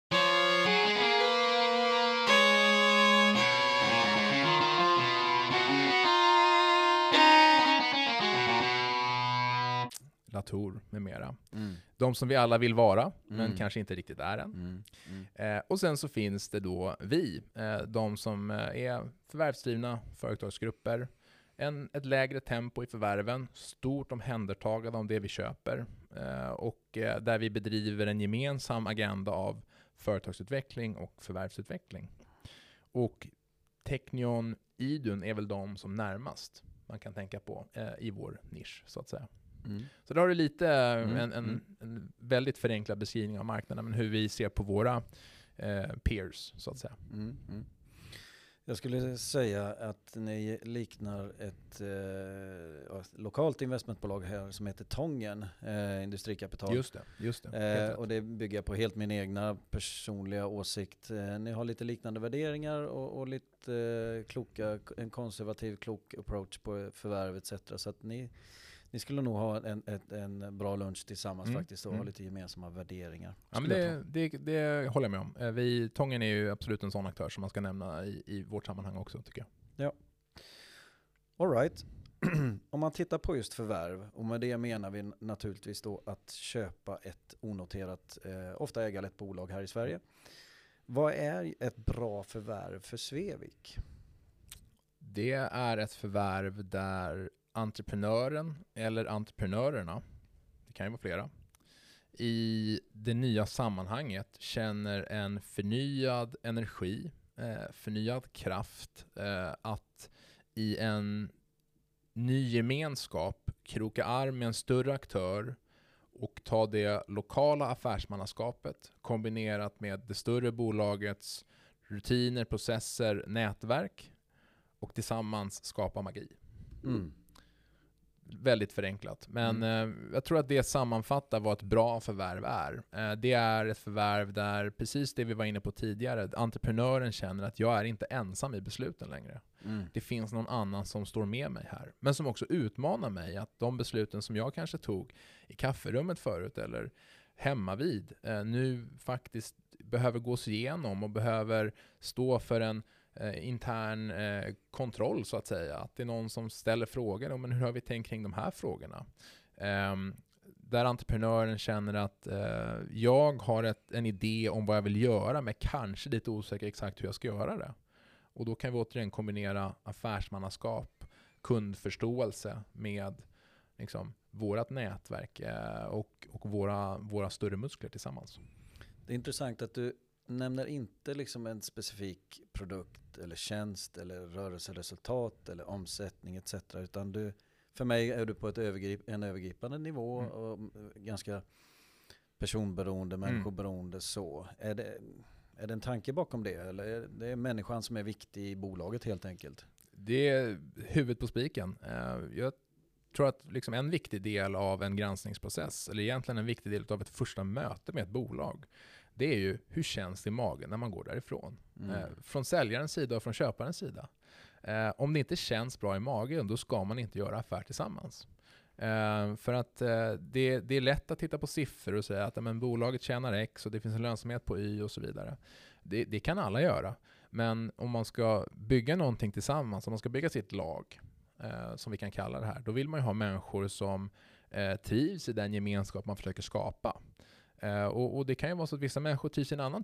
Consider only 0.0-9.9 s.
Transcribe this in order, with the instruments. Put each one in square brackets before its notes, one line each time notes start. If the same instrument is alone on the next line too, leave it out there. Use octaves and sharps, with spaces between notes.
[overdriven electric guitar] F3 [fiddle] C#5
[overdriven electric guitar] F#3 [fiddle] G#4
[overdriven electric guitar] G#3
B3
A#3
[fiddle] B4
[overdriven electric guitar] G#3 [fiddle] C#5
[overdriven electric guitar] B2 [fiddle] C#5
[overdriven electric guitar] G#2
A#2
G#2
G#2
C#3
[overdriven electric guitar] D#3 [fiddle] F4
[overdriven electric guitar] D#3
F3
B2
[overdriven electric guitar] B2 [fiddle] F#4
[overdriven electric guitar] C#3
B3
[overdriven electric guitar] D#4 [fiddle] F4
[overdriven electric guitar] C#4 [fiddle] D#4
[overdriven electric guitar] B3
C#4
B3
C#4
A#3
[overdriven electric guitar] G#3 [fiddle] F#4
[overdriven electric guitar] B2
A#2
B2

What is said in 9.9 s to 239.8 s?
Latour med mera. Mm. De som vi alla vill vara, men mm. kanske inte riktigt är än. Mm. mm. Eh, och sen så finns det då vi, eh, de som eh, är förvärvsdrivna företagsgrupper, en, ett lägre tempo i förvärven, stort omhändertagande om det vi köper och eh, där vi bedriver en gemensam agenda av företagsutveckling och förvärvsutveckling. Och Technion, Idun är väl de som närmast man kan tänka på eh, i vår nisch, så att säga. Mm. Så då har du lite mm. en, en, mm. en, väldigt förenklad beskrivning av marknaden, men hur vi ser på våra eh, peers, så att säga. Mm. Jag skulle säga att ni liknar ett eh, lokalt investmentbolag här som heter Tången eh, Industrikapital. Just det. Just det. Eh, och det bygger på helt min egna personliga åsikt. Eh, ni har lite liknande värderingar och, och lite eh, kloka, en konservativ klok approach på förvärv etc. Så att ni ni skulle nog ha en, en, en bra lunch tillsammans mm. faktiskt och mm. ha lite gemensamma värderingar. Ja, men det, det, det, håller jag med om. Eh, vi, Tången är ju absolut en sån aktör som man ska nämna i, i vårt sammanhang också tycker jag. Ja. Alright. Om man tittar på just förvärv, och med det menar vi naturligtvis då att köpa ett onoterat, eh, ofta ägarlett bolag här i Sverige. Vad är ett bra förvärv för Svevik? Det är ett förvärv där entreprenören eller entreprenörerna, det kan ju vara flera, i det nya sammanhanget känner en förnyad energi, eh, förnyad kraft eh, att i en ny gemenskap kroka arm med en större aktör och ta det lokala affärsmannaskapet kombinerat med det större bolagets rutiner, processer, nätverk och tillsammans skapa magi. Mm väldigt förenklat. Men mm. eh, jag tror att det sammanfattar vad ett bra förvärv är. Eh, det är ett förvärv där, precis det vi var inne på tidigare, entreprenören känner att jag är inte ensam i besluten längre. Mm. Det finns någon annan som står med mig här. Men som också utmanar mig att de besluten som jag kanske tog i kafferummet förut eller hemma vid eh, nu faktiskt behöver gås igenom och behöver stå för en eh, intern eh, kontroll så att säga. Att det är någon som ställer frågor, men hur har vi tänkt kring de här frågorna? Ehm, där entreprenören känner att eh, jag har ett, en idé om vad jag vill göra, men kanske lite osäker exakt hur jag ska göra det. Och då kan vi återigen kombinera affärsmannaskap, kundförståelse med liksom, vårt nätverk eh, och, och våra, våra större muskler tillsammans. Det är intressant att du nämner inte liksom en specifik produkt eller tjänst eller rörelseresultat eller omsättning etc. Utan du, för mig är du på ett övergrip, en övergripande nivå mm. och ganska personberoende, mm. människoberoende mm. så. Är det, är det en tanke bakom det eller är det människan som är viktig i bolaget helt enkelt? Det är huvudet på spiken. Eh, jag tror att liksom en viktig del av en granskningsprocess, eller egentligen en viktig del av ett första möte med ett bolag, det är ju hur känns det i magen när man går därifrån? Mm. Eh, från säljarens sida och från köparens sida. Eh, om det inte känns bra i magen, då ska man inte göra affär tillsammans. Eh, för att eh, det, det, är lätt att titta på siffror och säga att men, bolaget tjänar X och det finns en lönsamhet på Y och så vidare. Det, det, kan alla göra. Men om man ska bygga någonting tillsammans, om man ska bygga sitt lag, eh, som vi kan kalla det här, då vill man ju ha människor som eh, trivs i den gemenskap man försöker skapa. Eh, och, och, det kan ju vara så att vissa människor trivs i en annan